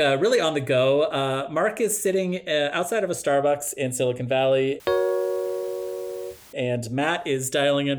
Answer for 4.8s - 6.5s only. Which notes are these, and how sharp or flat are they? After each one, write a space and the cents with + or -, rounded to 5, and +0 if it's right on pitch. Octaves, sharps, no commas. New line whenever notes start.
F#4 +0 A#4 +35 C#5 +10